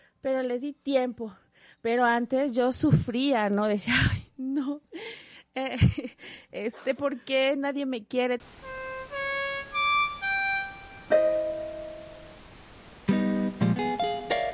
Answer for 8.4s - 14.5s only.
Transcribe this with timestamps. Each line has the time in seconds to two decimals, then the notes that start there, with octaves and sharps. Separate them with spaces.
8.64 C5
9.12 C#5
9.74 D6
10.23 G5
11.10 E4 C5 D#5
13.09 G3 B3 D#4
13.61 A#2 F3 G3 G#3
13.76 B3 G#4
14.00 G#4 F5
14.31 A#4 C#5 D5 E5 F5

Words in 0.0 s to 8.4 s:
pero les di tiempo. Pero antes yo sufría, ¿no? Decía, ay, no. Eh, este, ¿por qué nadie me quiere?